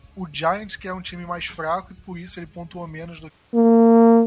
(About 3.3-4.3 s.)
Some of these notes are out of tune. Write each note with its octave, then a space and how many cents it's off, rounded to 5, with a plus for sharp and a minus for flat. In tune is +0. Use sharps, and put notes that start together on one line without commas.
A#3 -25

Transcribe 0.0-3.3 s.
o Giants, que é um time mais fraco, e por isso ele pontuou menos do